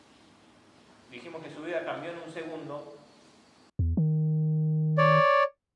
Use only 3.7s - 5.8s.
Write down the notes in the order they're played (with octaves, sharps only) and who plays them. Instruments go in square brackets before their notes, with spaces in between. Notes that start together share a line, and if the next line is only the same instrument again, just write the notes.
[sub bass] E2
D#3
[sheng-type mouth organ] C#5 D5